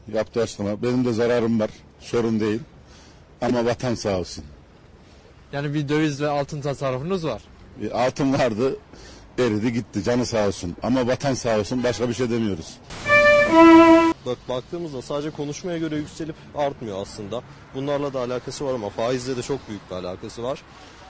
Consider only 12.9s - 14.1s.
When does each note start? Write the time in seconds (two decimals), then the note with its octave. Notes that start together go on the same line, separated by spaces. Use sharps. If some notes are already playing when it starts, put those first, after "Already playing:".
13.06 D5
13.50 E4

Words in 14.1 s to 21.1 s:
Bak baktığımızda sadece konuşmaya göre yükselip artmıyor aslında. Bunlarla da alakası var ama faizle de çok büyük bir alakası var.